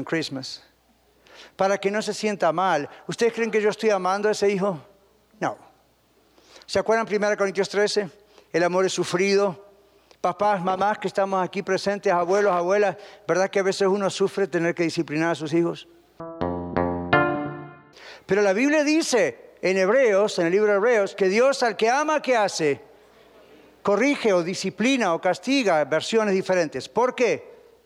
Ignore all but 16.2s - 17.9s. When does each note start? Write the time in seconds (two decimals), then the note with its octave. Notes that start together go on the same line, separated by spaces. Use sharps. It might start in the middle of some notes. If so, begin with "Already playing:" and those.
Already playing: E3
16.41 F2
16.77 F2
17.13 D3 F4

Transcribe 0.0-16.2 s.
en Christmas, para que no se sienta mal. ¿Ustedes creen que yo estoy amando a ese hijo? No. ¿Se acuerdan 1 Corintios 13? El amor es sufrido. Papás, mamás que estamos aquí presentes, abuelos, abuelas, ¿verdad que a veces uno sufre tener que disciplinar a sus hijos?